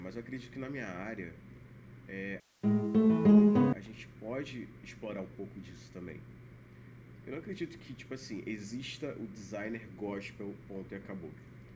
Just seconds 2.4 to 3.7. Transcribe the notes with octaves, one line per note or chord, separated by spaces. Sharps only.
A2 G#3
A3
E3
G#3
C#3 B3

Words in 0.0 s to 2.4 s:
Mas eu acredito que na minha área é,